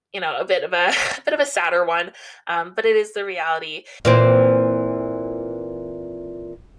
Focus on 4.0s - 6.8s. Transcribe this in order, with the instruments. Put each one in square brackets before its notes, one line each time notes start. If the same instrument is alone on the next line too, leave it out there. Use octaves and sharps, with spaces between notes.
[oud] A#2 E3 C4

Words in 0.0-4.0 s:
you know a bit of a, a bit of a sadder one um, but it is the reality